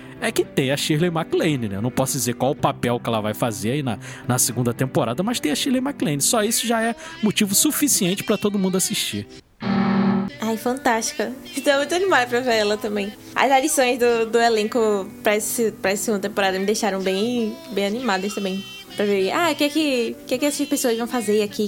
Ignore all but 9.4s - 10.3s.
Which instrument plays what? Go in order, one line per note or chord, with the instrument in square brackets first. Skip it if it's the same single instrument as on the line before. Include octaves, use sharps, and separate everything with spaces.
[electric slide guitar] F#3 G3 A#3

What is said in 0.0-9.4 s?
é que tem a Shirley MacLaine, né? Eu não posso dizer qual o papel que ela vai fazer aí na, na segunda temporada, mas tem a Shirley MacLaine. Só isso já é motivo suficiente pra todo mundo assistir.